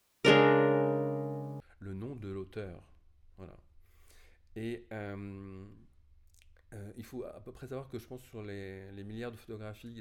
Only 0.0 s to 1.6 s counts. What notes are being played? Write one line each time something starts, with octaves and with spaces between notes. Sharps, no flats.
C#3 G#3 D4 A#4